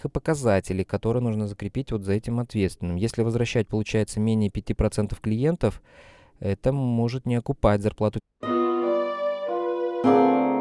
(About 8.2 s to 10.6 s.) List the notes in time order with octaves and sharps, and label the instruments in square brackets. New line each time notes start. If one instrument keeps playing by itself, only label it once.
[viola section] B3 F4 F#4 [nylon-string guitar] D#5
[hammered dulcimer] G3 [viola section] D5
[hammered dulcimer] F4 [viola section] B4
[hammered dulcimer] D3 A3 A#3 [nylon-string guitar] C4 G#4 D5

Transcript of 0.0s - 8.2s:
и показателях, которые нужно закрепить вот за этим ответственным. Если возвращать, получается, менее 5% клиентов, это может не окупать зарплату